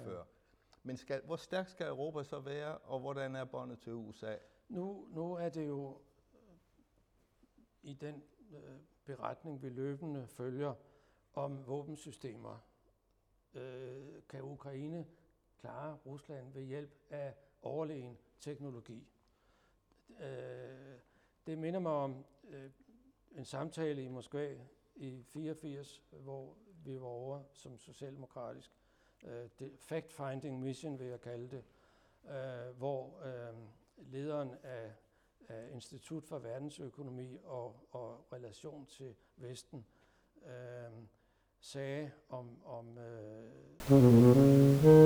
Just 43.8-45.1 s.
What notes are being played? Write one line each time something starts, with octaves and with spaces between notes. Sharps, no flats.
C#3
B2
A#2
B2
C#3
D#3